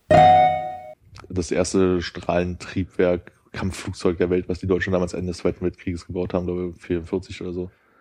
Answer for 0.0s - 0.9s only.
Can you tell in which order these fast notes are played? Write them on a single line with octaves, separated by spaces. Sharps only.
D#5 F5 F#5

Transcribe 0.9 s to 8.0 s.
Das erste Strahlentriebwerk, Kampfflugzeug der Welt, was die Deutschen damals Ende des Zweiten Weltkrieges gebaut haben, glaube ich, 44 oder so.